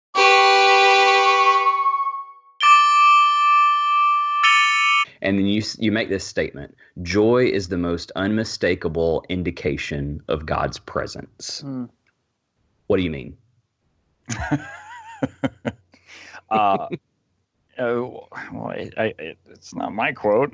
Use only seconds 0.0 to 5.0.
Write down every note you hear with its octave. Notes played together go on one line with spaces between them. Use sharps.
G4 B4 C#6
D6 A6 D7 G7
E6 A6 C#7 D#7 F7 G7